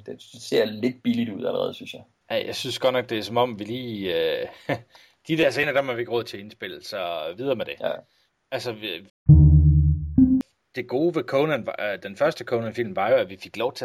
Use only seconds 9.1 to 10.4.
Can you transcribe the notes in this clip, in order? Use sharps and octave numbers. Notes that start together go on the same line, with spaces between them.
D#2 D3 D#3
C4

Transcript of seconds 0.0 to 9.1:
Det ser lidt billigt ud allerede, synes jeg. Jeg synes godt nok, det er som om, vi lige... Øh, de der scener, der må vi ikke råd til indspil, så videre med det. Ja. Altså,